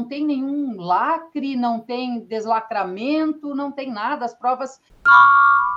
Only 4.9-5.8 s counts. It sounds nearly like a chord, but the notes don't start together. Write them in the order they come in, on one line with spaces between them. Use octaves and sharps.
F6 C#6 B5 D6